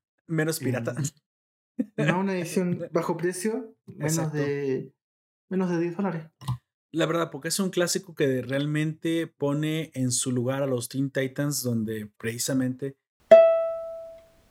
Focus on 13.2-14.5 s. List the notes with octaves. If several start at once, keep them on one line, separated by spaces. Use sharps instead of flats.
E5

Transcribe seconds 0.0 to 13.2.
Menos pirata. no, una edición bajo precio, menos de, menos de 10 dólares. La verdad, porque es un clásico que realmente pone en su lugar a los Teen Titans, donde precisamente